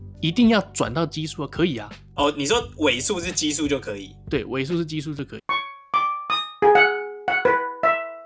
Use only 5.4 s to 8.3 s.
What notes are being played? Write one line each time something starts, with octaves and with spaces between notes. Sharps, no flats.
C#6
D6
D#6
G#4
F#5
F#5
B4
E5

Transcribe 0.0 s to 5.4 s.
一定要转到基数啊？可以啊。哦，你说尾数是奇数就可以？对，尾数是奇数就可以。